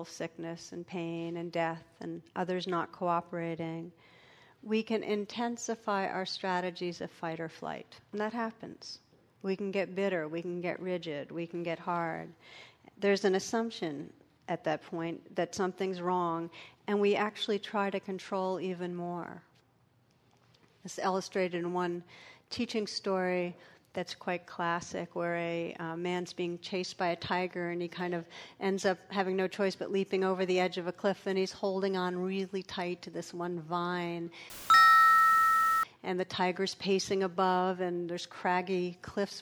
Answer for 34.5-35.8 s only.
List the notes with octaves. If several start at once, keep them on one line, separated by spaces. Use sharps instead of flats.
E6 A#6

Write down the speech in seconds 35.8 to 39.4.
and the tiger's pacing above, and there's craggy cliffs